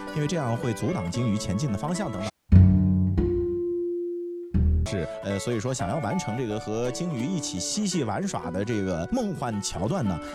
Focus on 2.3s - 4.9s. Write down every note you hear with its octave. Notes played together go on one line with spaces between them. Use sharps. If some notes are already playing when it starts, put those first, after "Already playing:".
F#2 D3
F4
D#1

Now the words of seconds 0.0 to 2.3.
因为这样会阻挡鲸鱼前进的方向等等。